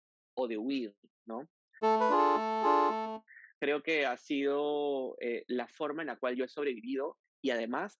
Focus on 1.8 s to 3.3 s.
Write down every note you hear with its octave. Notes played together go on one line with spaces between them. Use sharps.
A3 A4
B4
D4 F4 G#4
A4
A3
D4 F4 G#4
A3